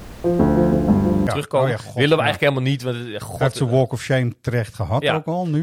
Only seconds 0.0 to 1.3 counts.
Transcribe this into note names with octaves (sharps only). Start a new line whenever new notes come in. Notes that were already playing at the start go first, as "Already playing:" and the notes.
F3
D2
F3
D2
G2
F3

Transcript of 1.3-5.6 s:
ja. terugkomen. Oh ja, god, Willen we ja. eigenlijk helemaal niet, want god, heeft zijn walk of shame terecht gehad Ja. ook al nu.